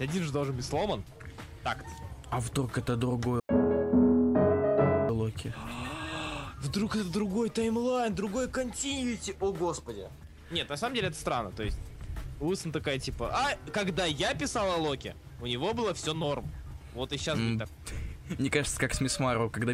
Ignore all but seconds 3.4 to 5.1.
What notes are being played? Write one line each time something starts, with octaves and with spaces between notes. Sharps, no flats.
E2 B2 G#3 C#5
C#5
E2 B2 G#3
F#2 C#3 G#3 D#5
E5
D#5
F#2 C#3 G#3 E5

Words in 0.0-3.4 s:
один же должен быть сломан. Так. А вдруг это другой